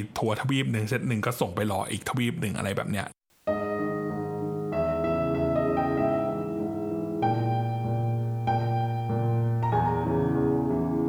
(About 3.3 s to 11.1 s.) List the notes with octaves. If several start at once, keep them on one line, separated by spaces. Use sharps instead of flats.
G#2 D#5
D#3
G#2
D#3
E2 E5
C#3 E3 E5
E2 E5
D#5
C#3 E3
G5
G#2 E5
E3
G#2
E3
A#2 G5
A#2
A#2 G5
A#2
A#5
E2 G#5
C#3 E3
E2
C#3 E3